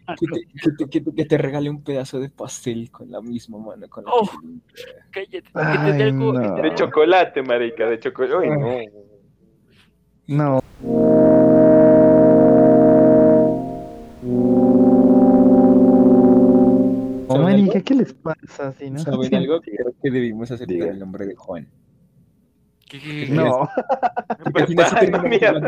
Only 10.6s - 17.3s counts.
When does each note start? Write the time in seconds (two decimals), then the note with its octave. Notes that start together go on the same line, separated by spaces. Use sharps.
10.81 C3 F3 A#3 D#4
14.23 B2 G3 C4